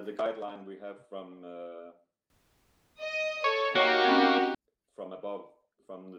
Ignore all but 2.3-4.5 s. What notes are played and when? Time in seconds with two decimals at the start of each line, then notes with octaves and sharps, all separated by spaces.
3.00 D#5 D#6
3.44 A4 C#5
3.75 A#3 D#4 F#4 G4 C#5
4.05 C4 C#4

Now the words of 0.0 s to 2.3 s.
the guideline we have from uh,